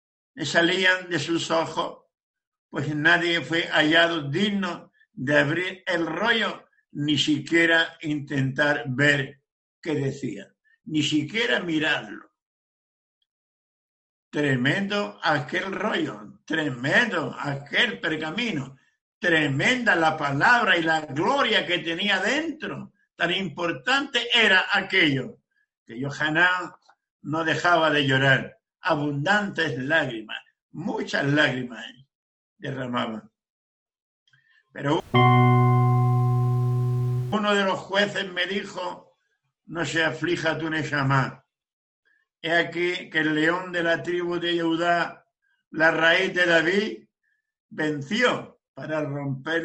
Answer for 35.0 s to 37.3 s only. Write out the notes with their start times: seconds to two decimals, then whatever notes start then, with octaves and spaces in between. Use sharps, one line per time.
35.14 B2 F#4 C6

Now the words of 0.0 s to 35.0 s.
le salían de sus ojos, pues nadie fue hallado digno de abrir el rollo, ni siquiera intentar ver qué decía, ni siquiera mirarlo. Tremendo aquel rollo, tremendo aquel pergamino, tremenda la palabra y la gloria que tenía dentro. Tan importante era aquello que Johanán no dejaba de llorar. Abundantes lágrimas, muchas lágrimas derramaban. Pero